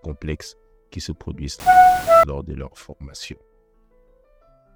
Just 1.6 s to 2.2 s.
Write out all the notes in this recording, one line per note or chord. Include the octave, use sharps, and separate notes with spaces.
F#5
E5